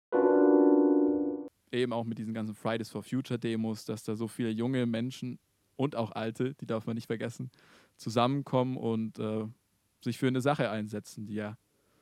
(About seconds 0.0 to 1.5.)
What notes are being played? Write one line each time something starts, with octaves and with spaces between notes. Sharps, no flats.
C#4 D4 F4 F#4 A#4 B4